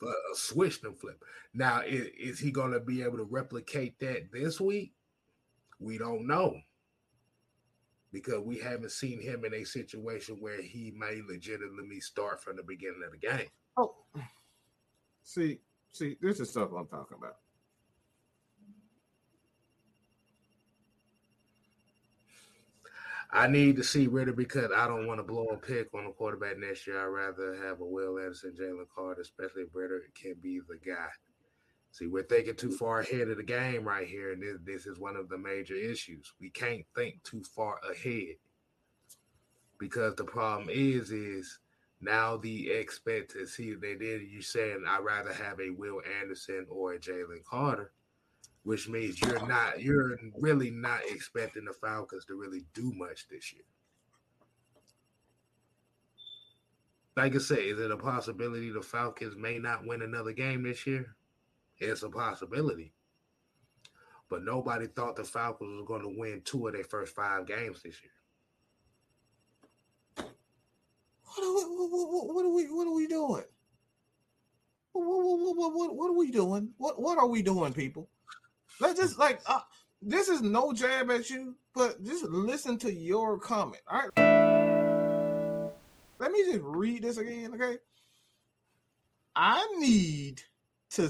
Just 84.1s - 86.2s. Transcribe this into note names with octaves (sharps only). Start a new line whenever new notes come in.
E3 A3 D4 E5